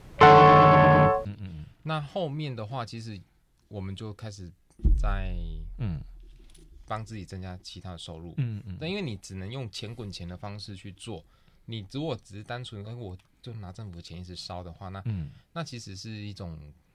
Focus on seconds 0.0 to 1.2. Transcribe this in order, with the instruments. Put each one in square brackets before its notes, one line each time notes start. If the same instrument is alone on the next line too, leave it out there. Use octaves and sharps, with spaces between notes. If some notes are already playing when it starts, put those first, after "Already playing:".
[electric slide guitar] F#2 D3 D#3 [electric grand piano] A4 [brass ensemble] C#5 [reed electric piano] F#5 C6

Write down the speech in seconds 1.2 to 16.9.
嗯嗯，那后面的话，其实我们就开始在嗯。帮自己增加其他的收入，嗯嗯，但因为你只能用钱滚钱的方式去做，你如果只是单纯，哎，我就拿政府的钱一直烧的话，那，嗯，那其实是一种